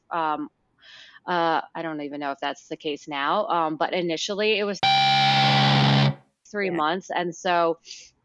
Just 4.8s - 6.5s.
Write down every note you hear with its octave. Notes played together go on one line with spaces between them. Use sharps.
C#2 G5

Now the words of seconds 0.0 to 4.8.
Um, uh, I don't even know if that's the case now, um, but initially it was